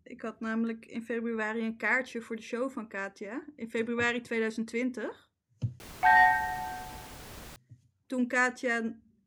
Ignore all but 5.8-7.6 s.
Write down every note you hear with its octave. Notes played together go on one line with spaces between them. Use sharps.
F#5 A5 G6 A#6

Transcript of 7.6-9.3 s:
Toen Katja